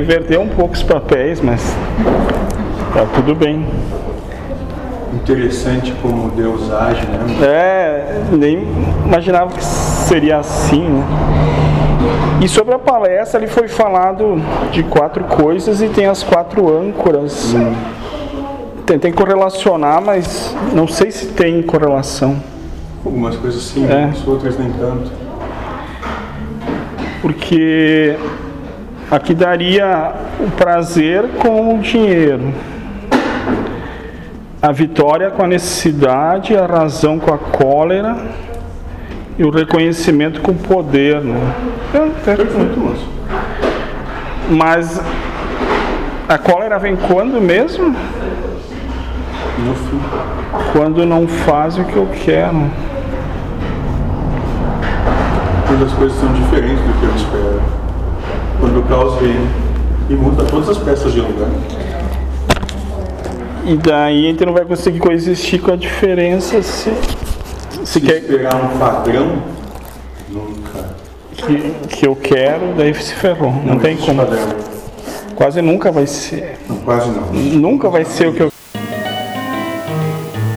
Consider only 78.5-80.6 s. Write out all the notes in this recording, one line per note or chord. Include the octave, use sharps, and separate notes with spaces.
A#3
D#5
F#5
C4
E4
D#3
G#4
A2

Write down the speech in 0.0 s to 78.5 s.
inverter um pouco os papéis, mas tá tudo bem. Interessante como Deus age, né? É, nem imaginava que seria assim, né? E sobre a palestra, ali foi falado de quatro coisas e tem as quatro âncoras. Tentei correlacionar, mas não sei se tem correlação. Algumas coisas sim, É. as outras nem tanto. Porque aqui daria o prazer com o dinheiro, a vitória com a necessidade, a razão com a cólera e o reconhecimento com o poder. Né? É, é- Perfeito. Mas a cólera vem quando mesmo? No fim. Quando não faz o que eu quero. Quando as coisas são diferentes do que eu espero. Quando o caos vem e muda todas as peças de lugar. E daí a gente não vai conseguir coexistir com a diferença se, se Se quer esperar um padrão, nunca. que, que eu quero, daí se ferrou. Não, tem existe como. Padrão. Quase nunca vai ser. Não, quase não. Nunca vai ser o que eu